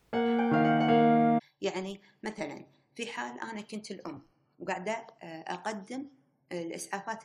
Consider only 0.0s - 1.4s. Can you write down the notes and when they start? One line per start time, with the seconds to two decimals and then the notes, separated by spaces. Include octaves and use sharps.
0.13 A#3 F#5
0.39 G5
0.51 D#3 F5
0.64 F#5
0.80 F#5
0.88 A#3 F5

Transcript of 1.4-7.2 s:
يعني مثلا في حال أنا كنت الأم وقاعدة آه، أقدم الإسعافات